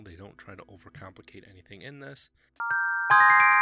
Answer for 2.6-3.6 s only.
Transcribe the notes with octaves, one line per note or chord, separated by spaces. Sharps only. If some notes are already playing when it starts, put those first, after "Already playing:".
Already playing: A#5 D6 F6
G6
G#5 C6 D#6 G6 G#6
A#6
C7
D7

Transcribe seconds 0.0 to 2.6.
They don't try to overcomplicate anything in this.